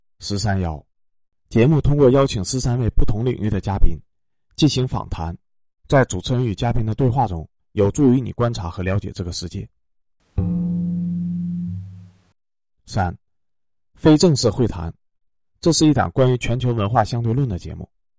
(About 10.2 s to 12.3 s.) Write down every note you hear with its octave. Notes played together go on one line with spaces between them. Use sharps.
G2 F3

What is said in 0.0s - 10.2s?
十三幺。节目通过邀请十三位不同领域的嘉宾进行访谈，在主持人与嘉宾的对话中，有助于你观察和了解这个世界。